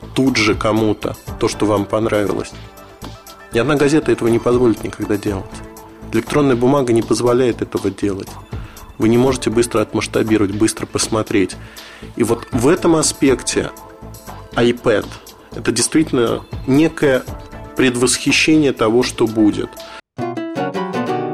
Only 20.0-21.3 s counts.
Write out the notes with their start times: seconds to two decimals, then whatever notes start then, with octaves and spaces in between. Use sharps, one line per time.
20.18 B2 F4
20.37 E4
20.55 C#3 F#3 C#4 D4 A#4 F#5
20.74 F3 F#3 G4 B5
20.93 A#2 F3 B3 A4 D5 C6
21.06 B2 D3 D#3 F#4 G4